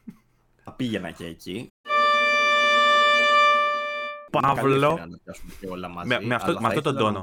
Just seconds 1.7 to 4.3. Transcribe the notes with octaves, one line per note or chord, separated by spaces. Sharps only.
D5 D6